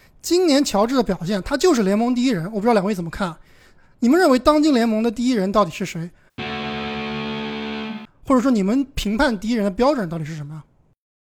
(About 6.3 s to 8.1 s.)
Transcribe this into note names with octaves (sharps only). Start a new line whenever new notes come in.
A3 F#4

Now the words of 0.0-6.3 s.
今年乔治的表现他就是联盟第一人，我不知道两位怎么看？你们认为当今联盟的第一人到底是谁？